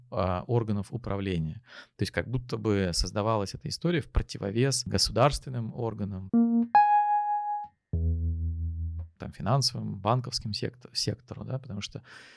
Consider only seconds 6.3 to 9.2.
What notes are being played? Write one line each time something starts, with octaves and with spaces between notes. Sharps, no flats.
A#3
G#5
E2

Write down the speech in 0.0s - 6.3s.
а, органов управления. То есть как будто бы создавалась эта история в противовес государственным органам,